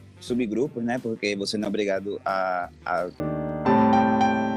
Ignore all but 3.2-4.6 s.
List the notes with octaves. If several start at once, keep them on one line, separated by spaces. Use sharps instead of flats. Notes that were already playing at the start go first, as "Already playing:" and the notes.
Already playing: D#2 D#3 A3 D4
A2 G3 C4 A5
G5
G5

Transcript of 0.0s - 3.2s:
subgrupos, né? Porque você não é obrigado a, a.